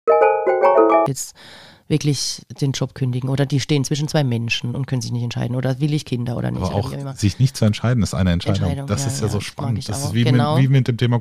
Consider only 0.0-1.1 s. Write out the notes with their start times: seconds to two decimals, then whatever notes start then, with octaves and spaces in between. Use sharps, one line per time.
0.08 A#4 D#5 G#5
0.21 A4 C5 G#5 A5
0.47 F#4 C5 G5
0.61 G#4 C#5 G5 G#5 A#5 C#6
0.75 E4 A4 C5 E5
0.90 E5 G#5 D6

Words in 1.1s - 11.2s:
jetzt wirklich den Job kündigen oder die stehen zwischen zwei Menschen und können sich nicht entscheiden oder will ich Kinder oder nicht. Aber auch sich nicht zu entscheiden, ist eine Entscheidung. Entscheidung, das ja, ist ja, ja, so spannend. Das auch. ist wie, Genau. mit, wie mit dem Thema